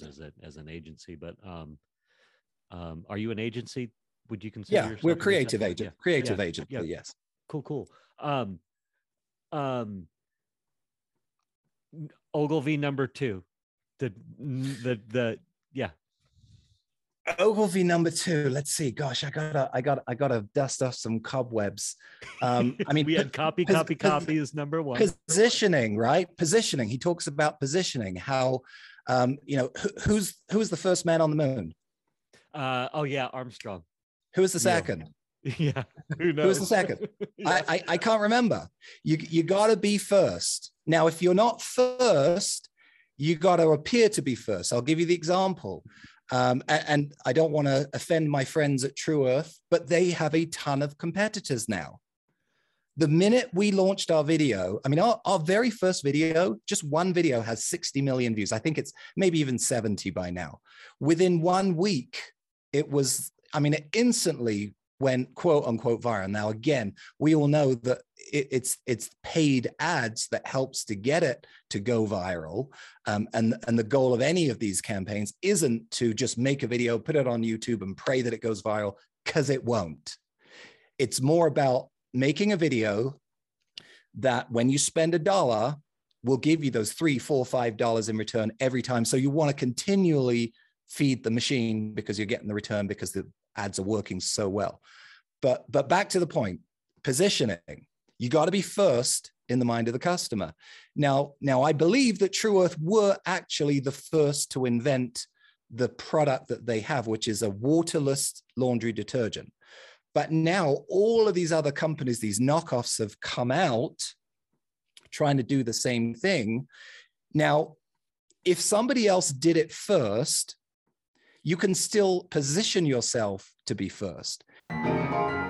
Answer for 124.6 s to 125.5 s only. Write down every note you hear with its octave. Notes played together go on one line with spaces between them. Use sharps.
D#2 B6
E2 C3 F3 A4 D#5 D7
C#3 D#6 C#7
G#4 A#4 F5 C6
F#2 F6 B6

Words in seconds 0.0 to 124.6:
as a as an agency, but um, um, are you an agency? Would you consider? Yeah, yourself we're creative agent, creative yeah, agent. yeah. Yes. cool cool um um ogilvy number two the the the yeah Ogilvy number two. Let's see. Gosh, I gotta, I got, I gotta dust off some cobwebs. Um, I mean, we had copy copy copy is number one positioning, right? Positioning. He talks about positioning. How, um, you know, who, who's who was the first man on the moon? uh oh yeah armstrong Who was the second? yeah who knows Who was the second? Yeah. I, I, I can't remember. You you got to be first. Now, if you're not first, you got to appear to be first. I'll give you the example. Um, a- and, I don't want to offend my friends at Tru Earth, but they have a ton of competitors now. The minute we launched our video, I mean, our, our very first video, just one video has 60 million views. I think it's maybe even 70 by now. Within one week, it was, I mean, it instantly went quote unquote viral. Now, again, we all know that it, it's it's paid ads that helps to get it to go viral, um, and and the goal of any of these campaigns isn't to just make a video, put it on YouTube, and pray that it goes viral because it won't. It's more about making a video that when you spend a dollar will give you those three, four, five dollars in return every time. So you want to continually feed the machine because you're getting the return because the ads are working so well. But but back to the point, positioning. You got to be first in the mind of the customer. Now, now I believe that Tru Earth were actually the first to invent the product that they have, which is a waterless laundry detergent. But now all of these other companies, these knockoffs have come out trying to do the same thing. Now, if somebody else did it first, you can still position yourself to be first.